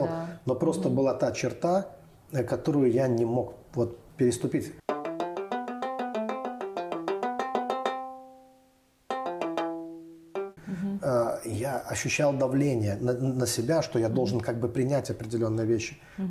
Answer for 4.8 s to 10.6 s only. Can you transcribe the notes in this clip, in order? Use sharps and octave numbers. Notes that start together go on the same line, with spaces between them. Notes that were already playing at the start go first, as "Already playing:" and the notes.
D3
E3
F3
G3
B3
B3
C4
B3
A3
C4
B3
G3
F3
E3
G3
B3
C4
B3
C4
C4
C4
F3
E3
E3
G3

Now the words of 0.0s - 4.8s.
Да. Но просто угу. была та черта, э, которую я не мог вот переступить.